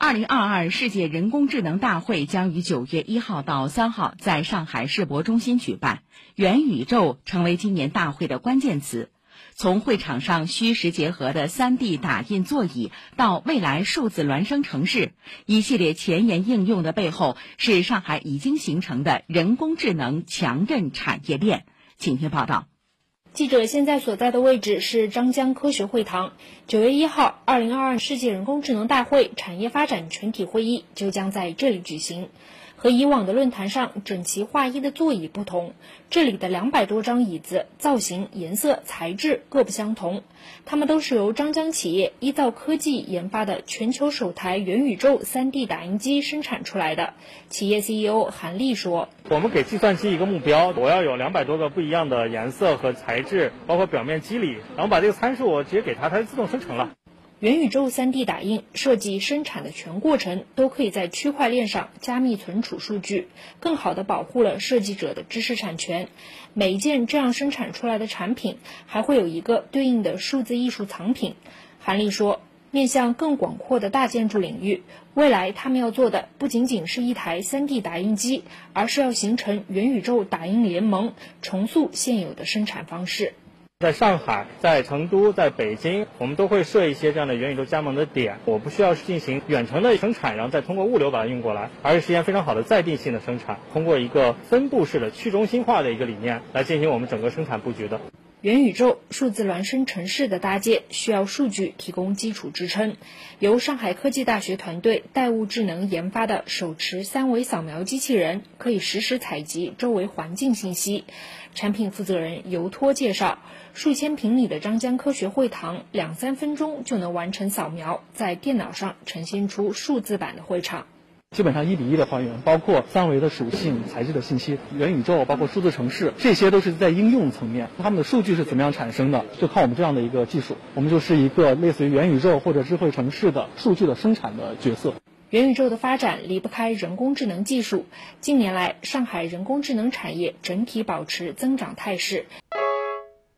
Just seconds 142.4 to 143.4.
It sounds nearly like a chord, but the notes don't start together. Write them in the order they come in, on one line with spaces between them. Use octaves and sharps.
E5 G#4 C#5